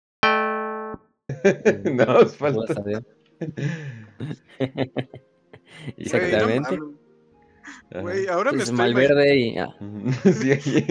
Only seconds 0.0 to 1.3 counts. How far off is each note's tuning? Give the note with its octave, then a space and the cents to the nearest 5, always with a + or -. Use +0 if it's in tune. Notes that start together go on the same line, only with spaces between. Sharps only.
A3 -15 D#5 -45 G5 +0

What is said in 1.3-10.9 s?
no, falta. Exactamente. Güey, ahora me estoy Malverde y